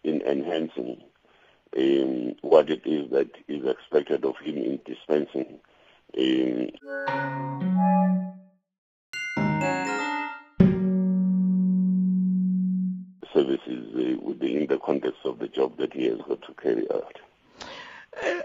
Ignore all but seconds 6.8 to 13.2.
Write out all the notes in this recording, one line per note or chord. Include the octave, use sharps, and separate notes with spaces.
C#4 A4 F#6
C#3 C5 A#5
F#4
F#3
D5 E5 G#5
F#6 C7 F7
D#2 G#2 A#5
F#3 C#4 E7
G#2 F6 A#6 E7
D4 D#6
F#3 G3 A#3